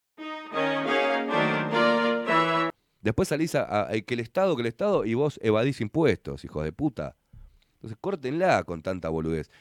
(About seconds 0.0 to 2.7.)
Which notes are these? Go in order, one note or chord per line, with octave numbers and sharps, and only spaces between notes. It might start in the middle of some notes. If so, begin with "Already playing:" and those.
D#4
D#3 C#4 D#5
A#3 C#4 D#4 F#4 G#4 F5
D#3 F#3 A3 D4 D#4 C5
A#3 F4 A#4 D5
E3 C#5 E5